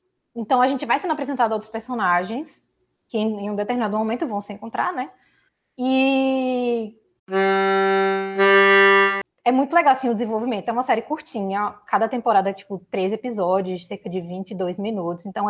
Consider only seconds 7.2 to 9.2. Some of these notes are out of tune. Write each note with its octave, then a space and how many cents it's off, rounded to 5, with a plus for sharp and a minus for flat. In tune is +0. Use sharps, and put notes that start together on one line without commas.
G3 -20
G3 +10